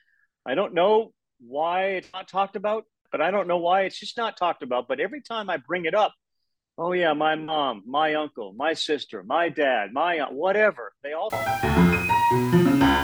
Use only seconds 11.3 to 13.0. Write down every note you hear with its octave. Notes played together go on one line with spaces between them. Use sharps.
E5
G5
D2
F2
D#7
A#5
B2
F3
C#3
C#2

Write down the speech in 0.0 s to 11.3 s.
I don't know why it's not talked about but I don't know why it's just not talked about. But every time I bring it up, oh yeah, my mom, my uncle, my sister, my dad, my aunt, whatever, they all